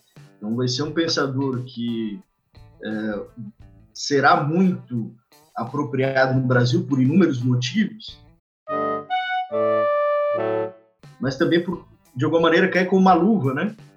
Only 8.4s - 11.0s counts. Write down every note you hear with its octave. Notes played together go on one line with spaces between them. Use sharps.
G2 D3 A3 D#5
F#5
A2 A3 D5
A2 F#3 A3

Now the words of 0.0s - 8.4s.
Então vai ser um pensador que é, será muito apropriado no Brasil por inúmeros motivos,